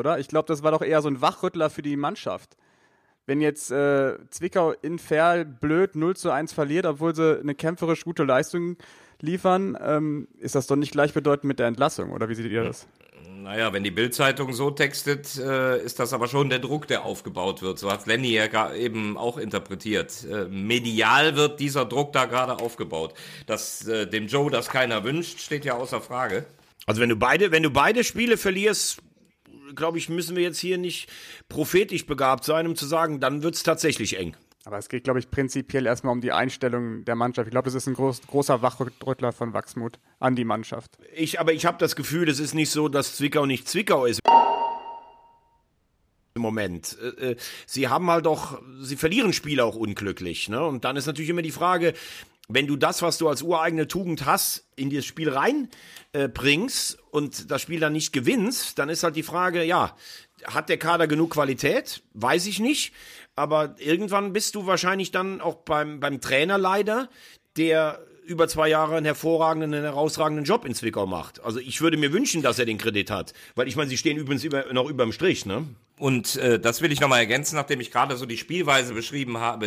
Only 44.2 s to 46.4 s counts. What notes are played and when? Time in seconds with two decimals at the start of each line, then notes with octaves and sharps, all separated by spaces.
44.25 E5 A#5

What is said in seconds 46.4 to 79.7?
im Moment. Äh, äh, sie haben halt auch, sie verlieren Spiele auch unglücklich. Ne? Und dann ist natürlich immer die Frage, wenn du das, was du als ureigene Tugend hast, in das Spiel rein äh, und das Spiel dann nicht gewinnst, dann ist halt die Frage, ja, hat der Kader genug Qualität? Weiß ich nicht. Aber irgendwann bist du wahrscheinlich dann auch beim, beim Trainer leider, der über zwei Jahre einen hervorragenden, einen herausragenden Job in Zwickau macht. Also ich würde mir wünschen, dass er den Kredit hat. Weil ich meine, sie stehen übrigens über, noch überm Strich, ne? Und äh, das will ich nochmal ergänzen, nachdem ich gerade so die Spielweise beschrieben habe